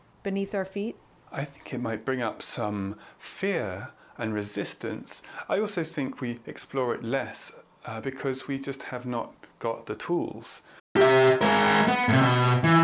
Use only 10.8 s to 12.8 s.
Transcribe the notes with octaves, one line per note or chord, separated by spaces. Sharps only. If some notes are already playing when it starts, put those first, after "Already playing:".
G4 E5
G#3 A#4
B3
A2 C3
B2
E3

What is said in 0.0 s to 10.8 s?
beneath our feet? I think it might bring up some fear and resistance. I also think we explore it less uh, because we just have not got the tools